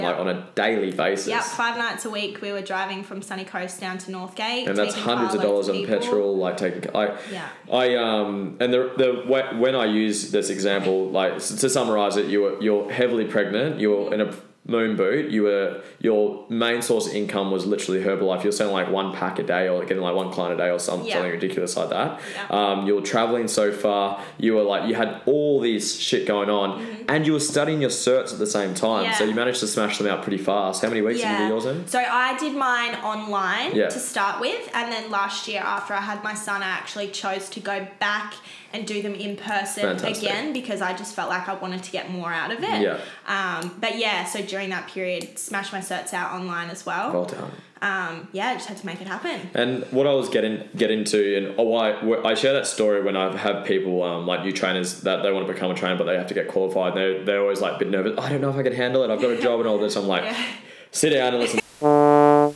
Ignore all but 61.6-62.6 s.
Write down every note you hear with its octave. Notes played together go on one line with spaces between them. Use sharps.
D3